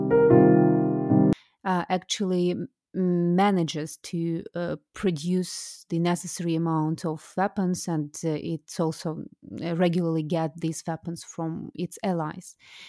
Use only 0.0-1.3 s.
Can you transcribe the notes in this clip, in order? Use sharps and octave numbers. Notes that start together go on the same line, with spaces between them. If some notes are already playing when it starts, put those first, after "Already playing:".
Already playing: C3 D#3 G3
A#4
C3 D#3 G3 F4
C3 D#3 G3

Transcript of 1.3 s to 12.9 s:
uh, actually manages to produce the necessary amount of weapons and it's also regularly get these weapons from its allies